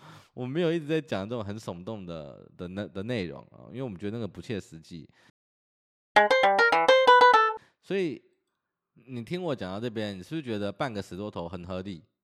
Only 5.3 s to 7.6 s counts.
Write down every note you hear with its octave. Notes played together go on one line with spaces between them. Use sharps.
G#3
C5
G3
A#4
E3
C5
B4
B4
A4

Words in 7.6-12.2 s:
所以你听我讲到这边，你是不是觉得半个死多头很合理，